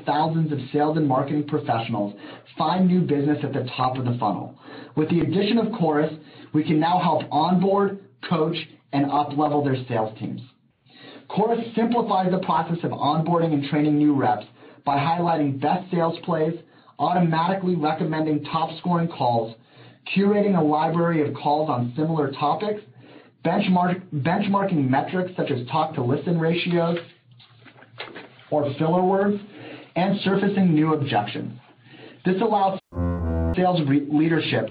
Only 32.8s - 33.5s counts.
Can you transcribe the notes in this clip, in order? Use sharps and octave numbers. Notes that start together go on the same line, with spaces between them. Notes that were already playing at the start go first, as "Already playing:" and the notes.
F2
E2